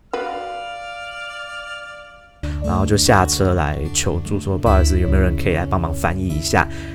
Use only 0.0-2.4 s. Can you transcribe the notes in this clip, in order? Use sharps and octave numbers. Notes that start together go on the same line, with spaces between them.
F#4 B4 D5 F5 F6